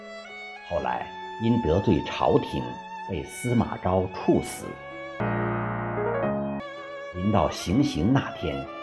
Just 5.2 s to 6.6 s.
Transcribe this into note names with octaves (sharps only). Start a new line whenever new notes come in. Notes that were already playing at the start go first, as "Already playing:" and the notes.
Already playing: A#1 A#2 G#3 D#5
G#4
A#4
C#5
C#2 C#3 G#3 D#5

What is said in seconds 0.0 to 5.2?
后来因得罪朝廷，被司马昭处死。